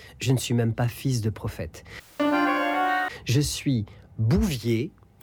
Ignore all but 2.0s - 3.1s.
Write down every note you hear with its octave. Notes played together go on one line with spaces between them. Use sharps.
D4
F4 G5
C5 C#5
F5
F#4
D#4